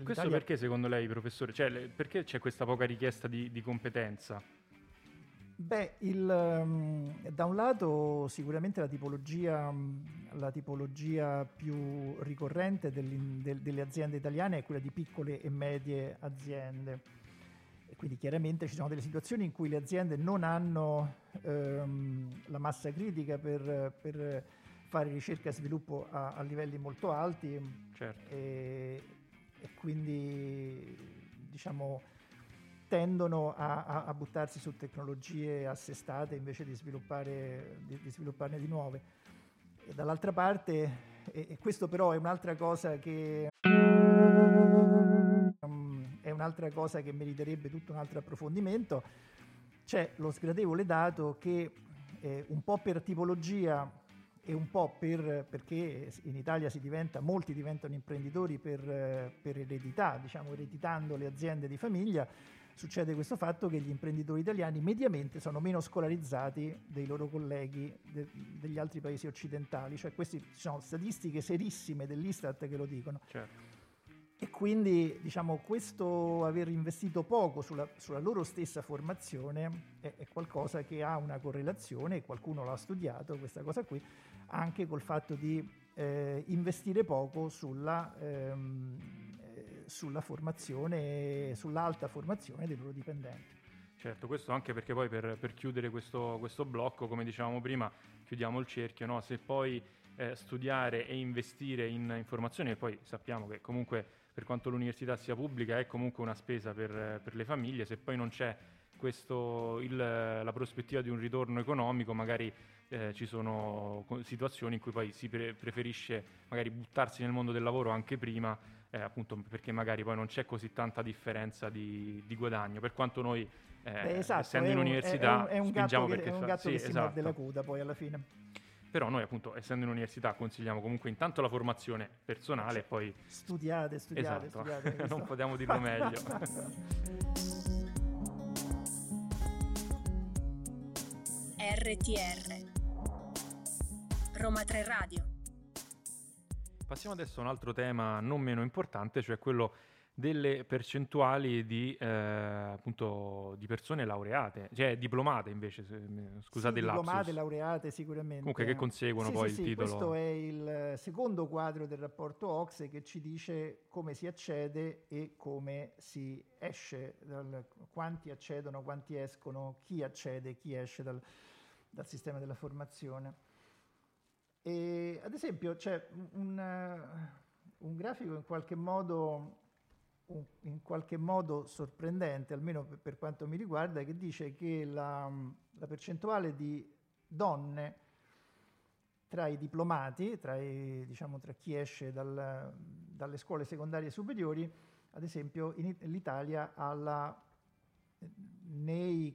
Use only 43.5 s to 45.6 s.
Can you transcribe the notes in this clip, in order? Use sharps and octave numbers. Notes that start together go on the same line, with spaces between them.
F#3 G#3